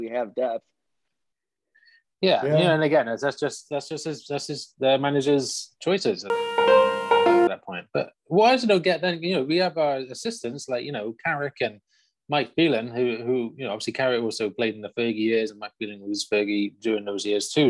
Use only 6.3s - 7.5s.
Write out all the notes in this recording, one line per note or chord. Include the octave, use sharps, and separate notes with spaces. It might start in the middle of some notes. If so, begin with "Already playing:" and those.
Already playing: A#4
A#4
C5
A#4
F4